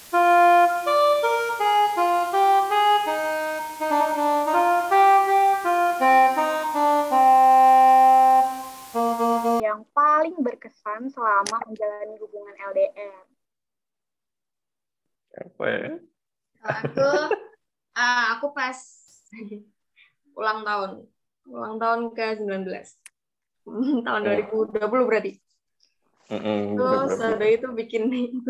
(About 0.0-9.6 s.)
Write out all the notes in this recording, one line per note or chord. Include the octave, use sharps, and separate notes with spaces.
F4
D5
A#4
G#4
F4
G4
G#4
D#4
D#4
D4
D#4
D4
D#4
F4
G4
G4
F4
C4
D#4
D4
C4
A#3
A#3
A#3